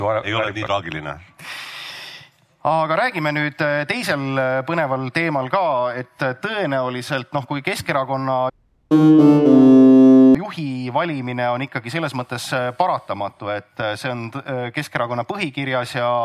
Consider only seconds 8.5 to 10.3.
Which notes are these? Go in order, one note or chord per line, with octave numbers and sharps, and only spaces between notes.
D#3
D3
C3